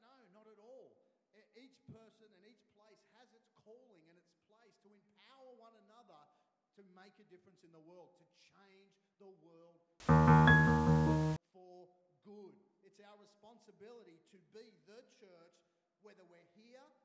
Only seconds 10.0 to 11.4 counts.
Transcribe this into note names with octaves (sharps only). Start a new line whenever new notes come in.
D#2
D#2
D#2 G#6
D#2
D#2
D#3